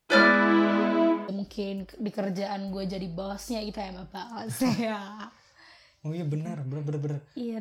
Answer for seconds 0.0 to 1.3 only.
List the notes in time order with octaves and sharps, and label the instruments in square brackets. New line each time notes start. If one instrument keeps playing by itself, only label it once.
[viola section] G#3 B3 [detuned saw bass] E4 [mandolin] B4 D5 F6